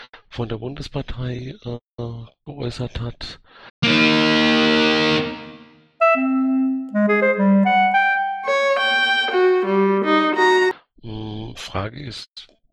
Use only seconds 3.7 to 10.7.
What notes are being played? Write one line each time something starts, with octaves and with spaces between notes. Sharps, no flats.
A#3 D#4
E5
C4
G#3
G#4
C5
G3
F#5
G5
C#5
G5
F#4
G3
D#4
F#4 A#5